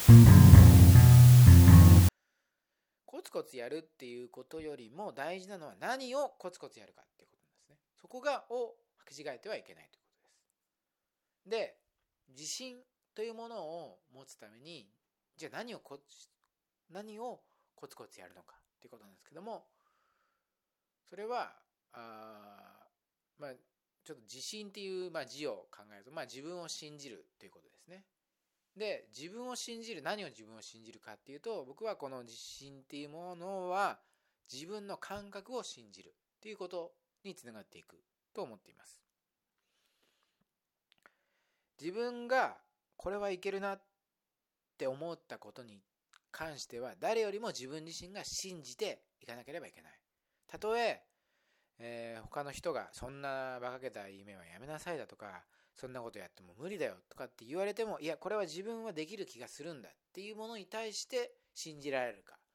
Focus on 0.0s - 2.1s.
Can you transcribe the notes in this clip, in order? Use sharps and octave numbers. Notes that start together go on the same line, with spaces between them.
A#2 A#3
A#1 F#2 B2 D3
A#1 F2 G#2
B2
F2
F2 G#2 D#3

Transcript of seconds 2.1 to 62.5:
コツコツやるっていうことよりも大事なのは何をコツコツやるかっていうことなんですね。そこがを履き違えてはいけないということです。で自信というものを持つためにじゃあ何をこ何をコツコツやるのかっていうことなんですけどもそれはあまあちょっと自信っていう、まあ、字を考えると、まあ、自分を信じるということですね。で自分を信じる何を自分を信じるかっていうと僕はこの自信っていうものは自分の感覚を信じるっていうことにつながっていくと思っています。自分がこれはいけるなって思ったことに関しては誰よりも自分自身が信じていかなければいけない。たとええー、他の人がそんな馬鹿げた夢はやめなさいだとかそんなことやっても無理だよとかって言われてもいやこれは自分はできる気がするんだっていうものに対して信じられるか。